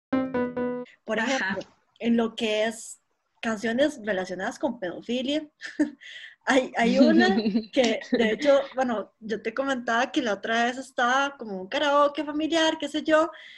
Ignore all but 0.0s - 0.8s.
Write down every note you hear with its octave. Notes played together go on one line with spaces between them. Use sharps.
C4
B3
B3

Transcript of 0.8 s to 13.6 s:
Por ejemplo, en lo que es canciones relacionadas con pedofilia. hay, hay una que, de hecho, bueno, yo te comentaba que la otra vez estaba como un karaoke familiar, qué sé yo,